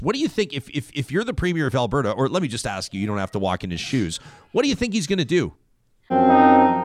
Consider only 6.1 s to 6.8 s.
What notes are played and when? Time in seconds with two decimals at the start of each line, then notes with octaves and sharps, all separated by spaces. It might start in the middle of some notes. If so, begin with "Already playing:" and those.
Already playing: F#2 F3 C4
6.28 D#4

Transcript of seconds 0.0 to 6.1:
What do you think if, if if you're the Premier of Alberta, or let me just ask you, you don't have to walk in his shoes. What do you think he's going to do?